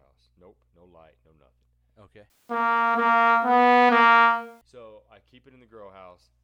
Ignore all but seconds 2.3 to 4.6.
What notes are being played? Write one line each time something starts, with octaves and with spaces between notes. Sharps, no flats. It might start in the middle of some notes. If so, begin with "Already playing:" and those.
A#3
A#3
B3
A#3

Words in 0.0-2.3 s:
House. Nope. No light. No nothing. Okay.